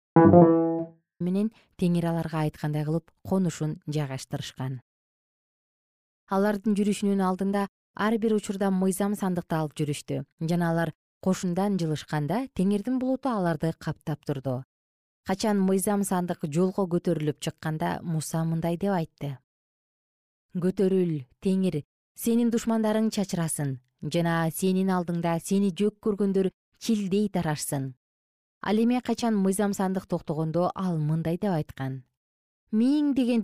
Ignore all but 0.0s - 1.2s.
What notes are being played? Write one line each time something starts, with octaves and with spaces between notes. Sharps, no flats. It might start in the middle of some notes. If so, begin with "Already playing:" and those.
E3
G2
F3
E3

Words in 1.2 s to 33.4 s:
менен теңир аларга айткандай кылып конушун жайгаштырышкан алардын жүрүшүнүн алдында ар бир учурда мыйзам сандыкты алып жүрүштү. Жана алар кошундан жылышканда теңирдин булуту аларды каптап турду. Качан мыйзам сандык жолго көтөрүлүп чыкканда муса мындай деп айтты. Көтөрүл теңир сенин душмандарың чачырасын жана сенин алдыңда сени жөк көргөндөр чилдей тарашсын. Ал эми качан мыйзам сандык токтогондо ал мындай деп айткан. Миңдеген